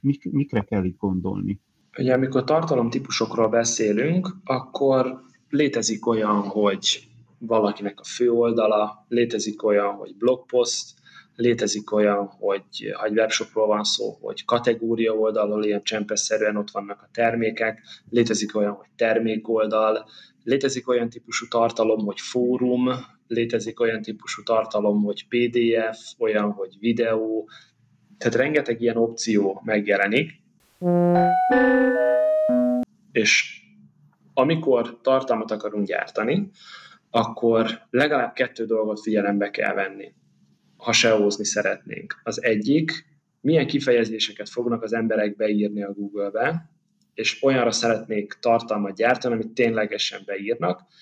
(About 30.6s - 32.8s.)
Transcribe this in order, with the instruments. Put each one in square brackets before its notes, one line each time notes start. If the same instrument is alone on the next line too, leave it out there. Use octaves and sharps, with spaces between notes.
[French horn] F3
[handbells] F#5
[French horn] C4 [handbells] C#4 B4 A6
[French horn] D#5
[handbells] B3